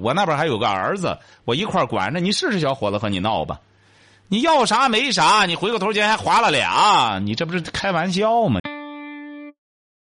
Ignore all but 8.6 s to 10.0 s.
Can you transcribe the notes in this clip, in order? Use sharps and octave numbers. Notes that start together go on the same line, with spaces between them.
D4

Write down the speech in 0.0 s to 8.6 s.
我那边还有个儿子，我一块管着。你试试，小伙子和你闹吧。你要啥没啥，你回过头去还划了俩，你这不是开玩笑吗？